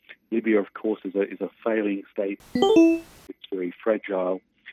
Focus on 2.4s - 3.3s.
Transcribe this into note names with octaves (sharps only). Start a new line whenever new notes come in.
B3
G4
A4
E4